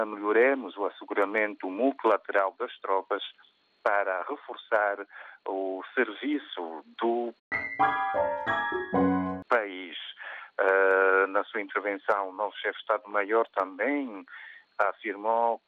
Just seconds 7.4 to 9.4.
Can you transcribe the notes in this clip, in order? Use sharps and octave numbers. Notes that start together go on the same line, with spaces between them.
B6 C7
G5 B5 D6 D#6 F6 G#6
C5 D5 A5 A#5
G#5 A#5 D6 E6 G#6 A#6
F#4
F#2 C#4 B4 F#5 C6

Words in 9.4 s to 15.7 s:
país. Uh, na sua intervenção, o novo chefe de Estado-Maior também afirmou